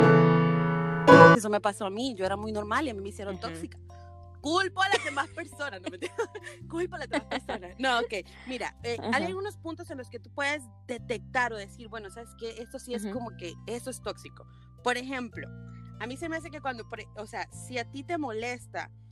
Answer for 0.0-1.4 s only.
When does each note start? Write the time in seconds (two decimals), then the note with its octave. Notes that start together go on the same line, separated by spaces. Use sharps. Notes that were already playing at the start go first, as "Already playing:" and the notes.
Already playing: C#3 E3 B3 A4
1.07 C#4 B4
1.12 E3
1.20 B4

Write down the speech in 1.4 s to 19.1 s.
Eso me pasó a mí. Yo era muy normal y a mí me hicieron Ujú. tóxica. Culpo a las demás personas. No, mentira. Culpo a las demás personas. No, ok. Mira, eh, hay Ajá. algunos puntos en los que tú puedes detectar o decir, bueno, ¿sabes qué? Esto sí es Ujú. como que esto es tóxico. Por ejemplo, a mí se me hace que cuando, e, o sea, si a ti te molesta